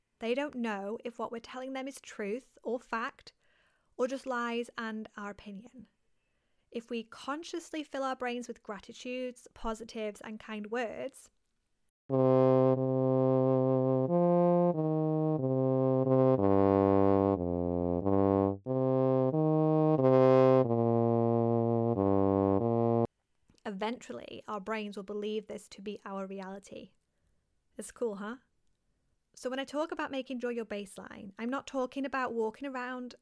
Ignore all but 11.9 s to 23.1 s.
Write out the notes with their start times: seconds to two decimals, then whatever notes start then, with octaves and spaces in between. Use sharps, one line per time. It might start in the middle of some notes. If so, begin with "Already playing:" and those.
12.11 C3
12.77 C3
14.09 F3
14.74 D#3
15.39 C3
16.06 C3
16.38 G2
17.36 F2
18.02 G2
18.67 C3
19.33 D#3
19.98 C3
20.65 A#2
21.96 G2
22.60 A#2